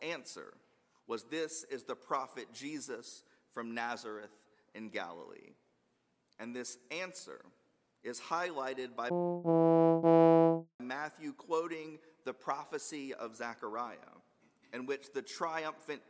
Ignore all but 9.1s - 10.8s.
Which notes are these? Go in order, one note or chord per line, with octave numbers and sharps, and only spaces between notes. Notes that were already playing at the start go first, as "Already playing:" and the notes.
Already playing: F3
E3
E3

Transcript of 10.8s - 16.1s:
Matthew quoting the prophecy of Zechariah, in which the triumphant